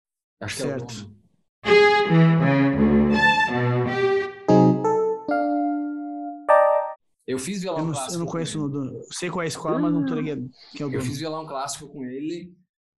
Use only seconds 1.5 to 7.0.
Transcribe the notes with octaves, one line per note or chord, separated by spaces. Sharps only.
G#4
E3
C#3
D2
A5
B2
G4
C3 F#3 C4 D#4 G#4
A4
D4 F5
D5 D#5 G5 A5 A#5 D6